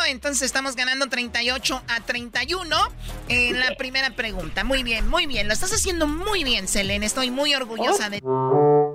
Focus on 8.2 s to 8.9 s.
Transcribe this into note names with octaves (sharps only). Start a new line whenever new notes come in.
C3
D3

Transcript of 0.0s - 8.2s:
entonces estamos ganando 38 a 31 en la primera pregunta. Muy bien, muy bien. Lo estás haciendo muy bien, Selene. Estoy muy orgullosa de